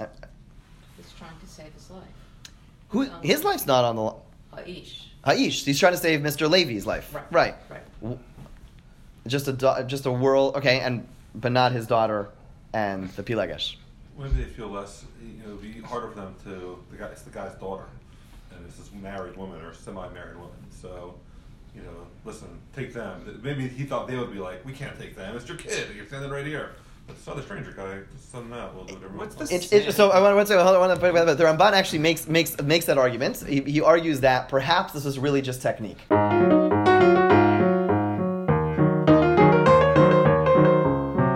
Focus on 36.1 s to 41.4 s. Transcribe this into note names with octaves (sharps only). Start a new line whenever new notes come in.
G#2 D#4
F4
F#3
D#4
G#2
F#4
F#3 F4
F#4
G#2 F4
F#3
G#2
F#3
D#2
D#3 F#3
D#2 D#4
F4
D#3 F#3 G#4
A#4
D#2 C5
C#5
D#3 F#3 C5
C5
D#2 C#5
C5
D#3 F#3
C5
C#2
C3 F#3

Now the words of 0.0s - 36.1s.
Uh, He's trying to save his life. Who his life's not on the Aish. Haish. Haish. He's trying to save Mr. Levi's life. Right. Right. Right. Just a da- just a world. Okay, and but not his daughter and the Pilegesh. Maybe they feel less, you know, it'd be harder for them to, the guy, it's the guy's daughter, and it's this married woman or semi-married woman, so, you know, listen, take them. Maybe he thought they would be like, we can't take them, it's your kid, you're standing right here. But this other stranger guy, just send out, we'll do whatever What's the It, it, so I want to say, hold on, I want to the Ramban actually makes makes makes that argument. He, he argues that perhaps this is really just technique.